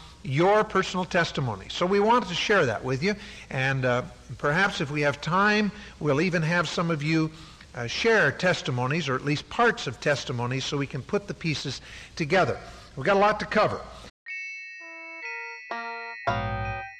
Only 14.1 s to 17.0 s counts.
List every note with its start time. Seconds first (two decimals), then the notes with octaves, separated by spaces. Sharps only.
14.26 A#6 C#7 E7
14.81 E4
15.23 A#4 B6 D#7
15.71 A#3 A#4 A#6
16.27 A#1 G#2 F#3 B3 F5 G5
16.65 D#7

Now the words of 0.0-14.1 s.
your personal testimony. So we wanted to share that with you. And uh, perhaps if we have time, we'll even have some of you uh, share testimonies, or at least parts of testimonies, so we can put the pieces together. We've got a lot to cover.